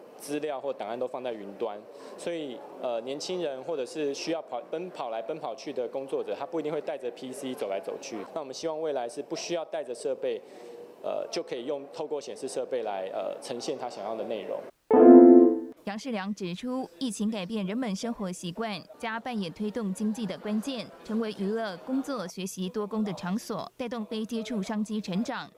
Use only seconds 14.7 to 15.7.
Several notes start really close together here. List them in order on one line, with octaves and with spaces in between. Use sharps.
A4 B3 E4 F4 C4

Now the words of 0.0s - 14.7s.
资料或档案都放在云端，所以呃，年轻人或者是需要跑奔跑来奔跑去的工作者，他不一定会带着 PC 走来走去。那我们希望未来是不需要带着设备。呃，就可以用透过显示设备来呃呈现他想要的内容。